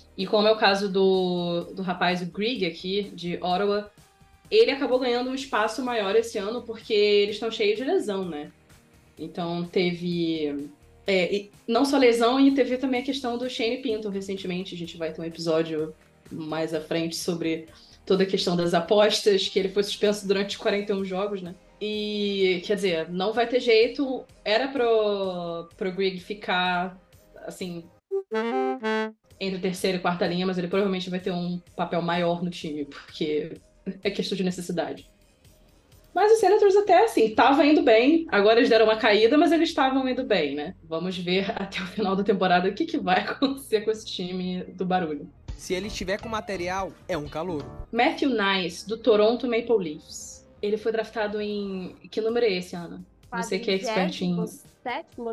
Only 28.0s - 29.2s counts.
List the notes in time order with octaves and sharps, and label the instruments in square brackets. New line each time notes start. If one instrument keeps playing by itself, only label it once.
[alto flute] G4
[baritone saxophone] A3 [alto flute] A4
[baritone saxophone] A#3
[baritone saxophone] C4 [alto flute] G4
[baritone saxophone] A3